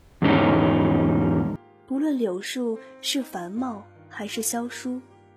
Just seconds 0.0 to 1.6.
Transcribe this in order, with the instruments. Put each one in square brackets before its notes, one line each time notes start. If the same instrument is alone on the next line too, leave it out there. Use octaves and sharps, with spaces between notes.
[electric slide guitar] E2 G#2 C#4 D#4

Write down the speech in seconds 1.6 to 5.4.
不论柳树是繁茂还是萧疏，